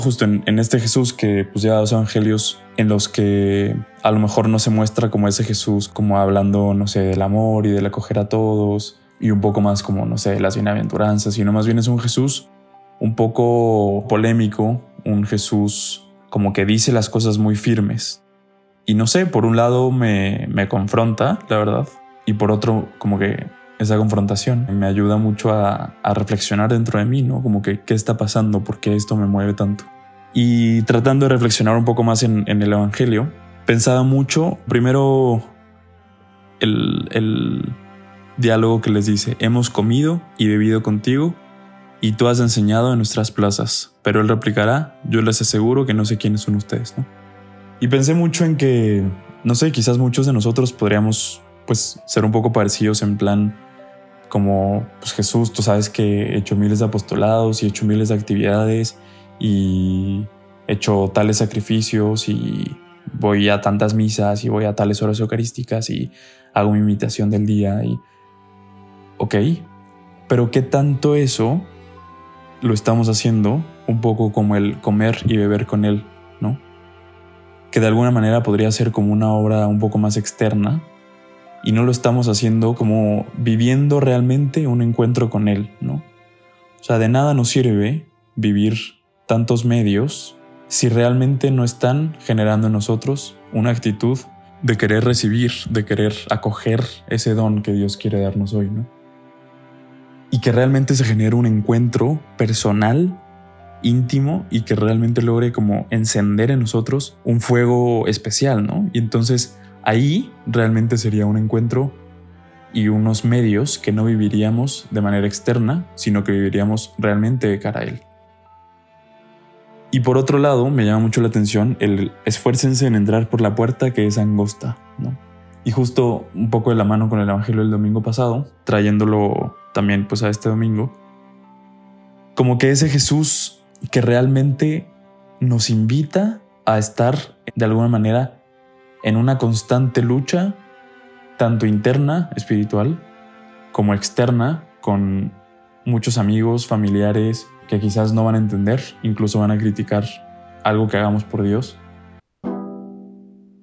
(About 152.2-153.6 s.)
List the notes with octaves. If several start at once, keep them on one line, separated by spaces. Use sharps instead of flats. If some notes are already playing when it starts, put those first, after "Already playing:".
G3 B3 E4